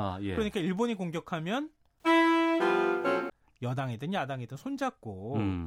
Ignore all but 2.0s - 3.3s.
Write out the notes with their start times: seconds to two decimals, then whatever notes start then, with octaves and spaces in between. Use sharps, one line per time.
2.06 E4
2.60 F3 G3 B3 F4
3.04 B2 F3 F#3 C4 C#4 A4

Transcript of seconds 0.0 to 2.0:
아, 예. 그러니까 일본이 공격하면